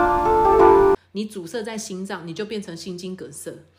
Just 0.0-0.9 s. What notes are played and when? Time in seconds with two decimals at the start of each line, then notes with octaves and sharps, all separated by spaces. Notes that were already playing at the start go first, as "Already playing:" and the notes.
Already playing: A#3 D4 F4
0.25 A4
0.45 G4
0.52 A4
0.59 G3 D4 F4 A#4